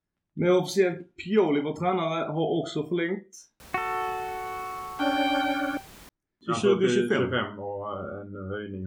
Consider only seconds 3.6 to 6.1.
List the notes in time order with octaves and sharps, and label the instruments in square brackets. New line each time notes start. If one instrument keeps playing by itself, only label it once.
[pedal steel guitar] F#4 A4
[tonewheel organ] C#4 D4 [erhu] G5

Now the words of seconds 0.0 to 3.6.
Men officiellt Pioli, vår tränare, har också förlängt.